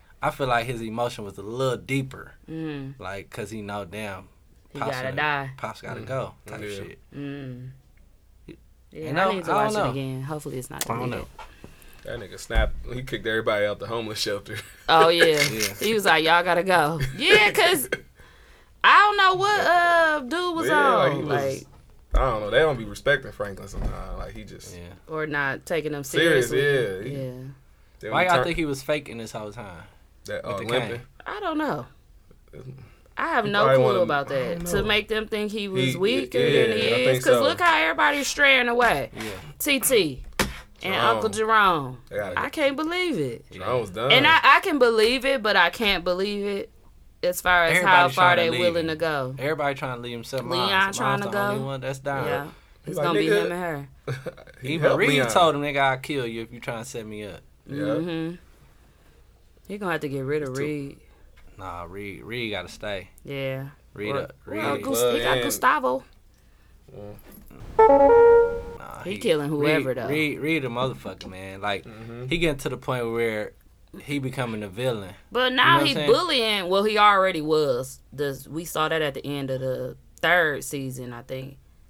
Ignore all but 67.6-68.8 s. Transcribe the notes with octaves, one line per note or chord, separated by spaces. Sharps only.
A4
C#4
C#4
A#4